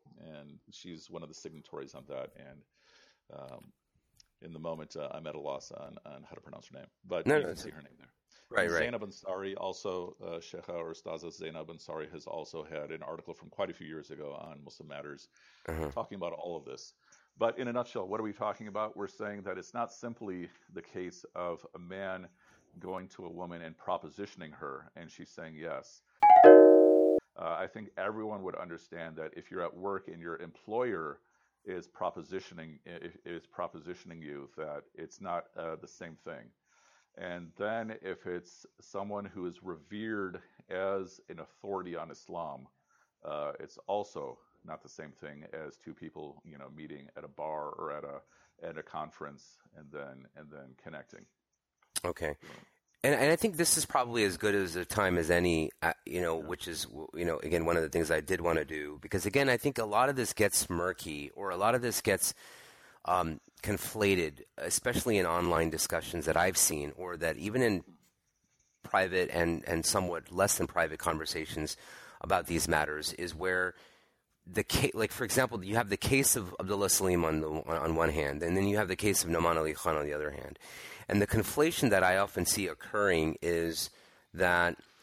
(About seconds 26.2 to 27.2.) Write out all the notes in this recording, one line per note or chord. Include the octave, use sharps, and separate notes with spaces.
G#5
F#5
F5
D#4 F#4 A#4 C#5 D#5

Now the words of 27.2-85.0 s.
Uh, I think everyone would understand that if you're at work and your employer is propositioning is propositioning you, that it's not uh, the same thing. And then if it's someone who is revered as an authority on Islam, uh, it's also not the same thing as two people, you know, meeting at a bar or at a at a conference and then and then connecting. Okay. And, and I think this is probably as good as a time as any, uh, you know, which is, you know, again, one of the things I did want to do. Because again, I think a lot of this gets murky or a lot of this gets um, conflated, especially in online discussions that I've seen or that even in private and, and somewhat less than private conversations about these matters is where the like for example, you have the case of Abdullah Saleem on the, on one hand, and then you have the case of Nouman Ali Khan on the other hand, and the conflation that I often see occurring is that,